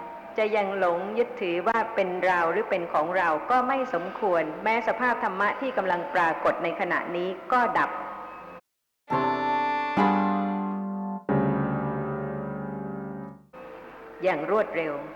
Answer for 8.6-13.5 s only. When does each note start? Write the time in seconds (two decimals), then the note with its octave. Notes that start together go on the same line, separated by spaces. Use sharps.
9.10 E2 C3 D4 A4 C#5 C6
9.97 G2 G3 B3 F4 G#4 A4 B5
11.29 D2 C#3 G3